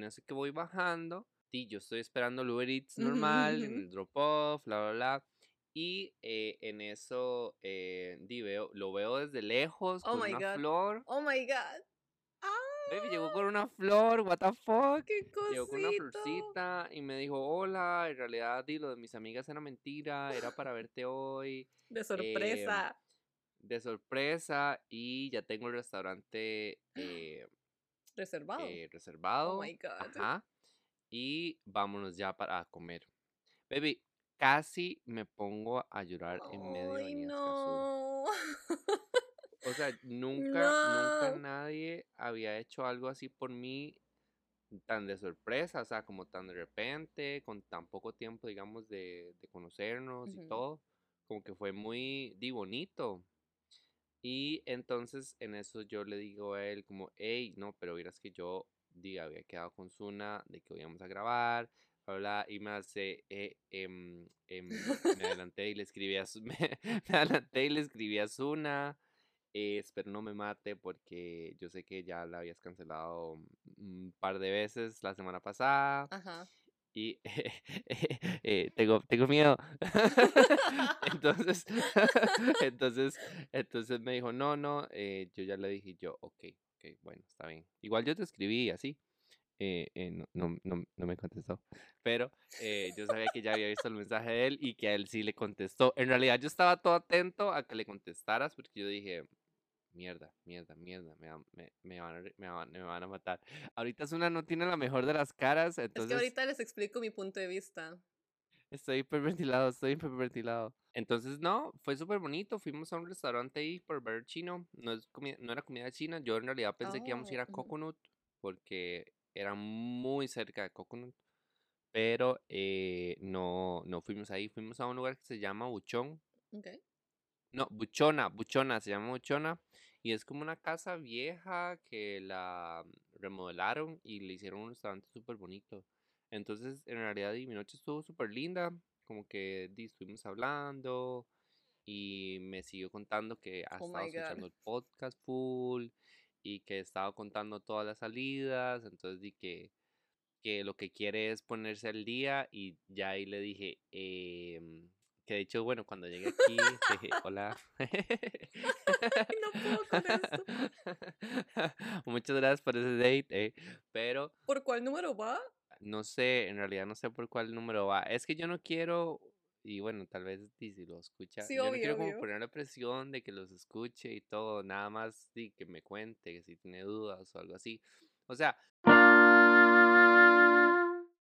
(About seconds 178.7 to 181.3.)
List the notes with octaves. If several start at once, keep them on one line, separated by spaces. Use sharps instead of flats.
A#3 D4 F4 F5